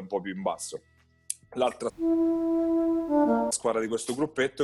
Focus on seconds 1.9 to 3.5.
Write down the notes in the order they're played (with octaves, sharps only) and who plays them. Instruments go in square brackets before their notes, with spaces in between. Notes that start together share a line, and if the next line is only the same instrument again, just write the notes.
[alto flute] E4
E4
D4
A#3